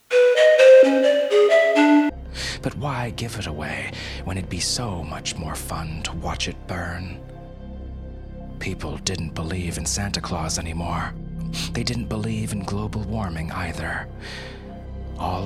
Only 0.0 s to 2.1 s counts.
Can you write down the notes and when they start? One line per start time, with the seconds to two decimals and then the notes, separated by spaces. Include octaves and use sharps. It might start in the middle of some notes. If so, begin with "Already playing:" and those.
0.12 B4
0.36 D#5
0.58 C5
0.84 C#4
1.03 D5
1.30 G#4
1.50 E5
1.75 D4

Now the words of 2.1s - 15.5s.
But why give it away when it'd be so much more fun to watch it burn? People didn't believe in Santa Claus anymore. They didn't believe in global warming either. All